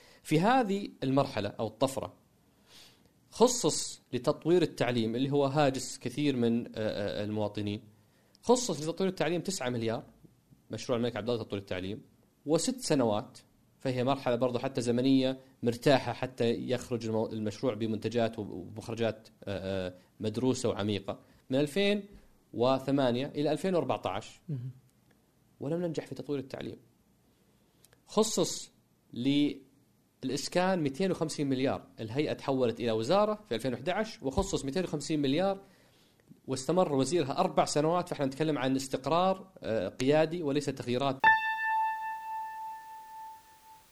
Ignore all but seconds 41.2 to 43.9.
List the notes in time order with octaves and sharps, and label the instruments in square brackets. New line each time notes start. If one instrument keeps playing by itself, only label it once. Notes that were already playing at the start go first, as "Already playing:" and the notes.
[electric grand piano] A5 A6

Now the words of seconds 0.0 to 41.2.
في هذه المرحلة أو الطفرة خصص لتطوير التعليم اللي هو هاجس كثير من آه، آه، المواطنين خصص لتطوير التعليم 9 مليار مشروع الملك عبد الله لتطوير التعليم وست سنوات فهي مرحلة برضو حتى زمنية مرتاحة حتى يخرج المشروع بمنتجات ومخرجات آه، آه، مدروسة وعميقة. من 2008 إلى 2014 ولم ننجح في تطوير التعليم. خصص للإسكان 250 مليار. الهيئة تحولت إلى وزارة في 2011 وخصص 250 مليار واستمر وزيرها أربع سنوات فإحنا نتكلم عن استقرار آه، قيادي وليس تغييرات.